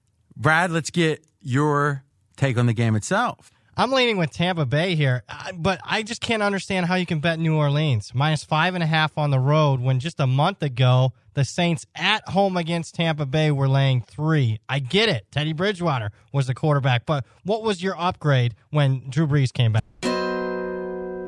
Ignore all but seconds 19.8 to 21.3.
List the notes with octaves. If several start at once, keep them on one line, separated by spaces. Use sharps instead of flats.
F#3 B3 C5 D#5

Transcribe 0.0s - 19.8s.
Brad. Let's get your take on the game itself. I'm leaning with Tampa Bay here, uh, but I just can't understand how you can bet New Orleans minus five and a half on the road when just a month ago the Saints at home against Tampa Bay were laying three. I get it. Teddy Bridgewater was the quarterback, but what was your upgrade when Drew Brees came back?